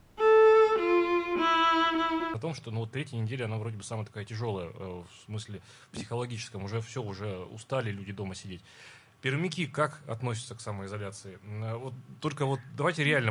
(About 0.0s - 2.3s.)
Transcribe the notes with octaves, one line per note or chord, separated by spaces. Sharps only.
A4
F4
E4
E4